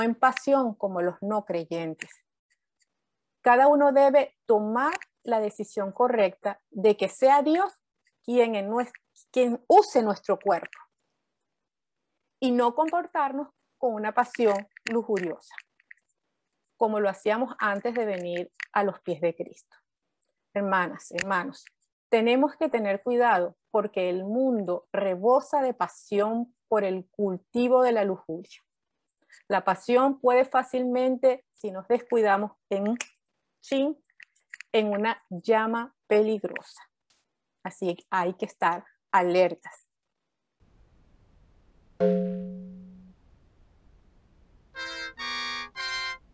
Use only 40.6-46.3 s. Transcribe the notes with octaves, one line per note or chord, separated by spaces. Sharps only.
F#3 G#4 C5
E4 A#4 C5
B3 G#4 C5 A#5 C#6 D6
F#4 C5 F5 G5 C6